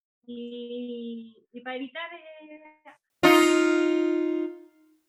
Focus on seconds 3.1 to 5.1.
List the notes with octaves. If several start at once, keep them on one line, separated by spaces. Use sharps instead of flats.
D#4 F4